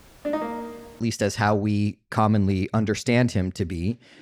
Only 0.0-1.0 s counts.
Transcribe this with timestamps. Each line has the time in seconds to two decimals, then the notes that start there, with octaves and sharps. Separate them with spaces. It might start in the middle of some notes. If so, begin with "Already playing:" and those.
0.25 D4
0.33 D#4
0.42 A#3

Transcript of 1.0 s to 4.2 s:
least as how we commonly understand him to be.